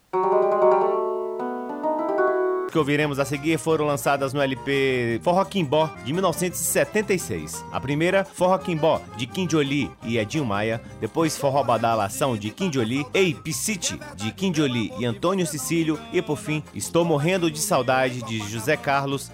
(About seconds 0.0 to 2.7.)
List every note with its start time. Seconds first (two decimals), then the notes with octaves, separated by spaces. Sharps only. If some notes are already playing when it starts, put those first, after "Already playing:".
0.13 F#3
0.23 G3
0.32 G#3
0.42 G3
0.51 G#3
0.62 F#3
0.71 G3
0.81 A3
1.39 B3
1.69 D4
1.83 D#4
1.99 E4
2.09 G4
2.18 F#4
2.27 E4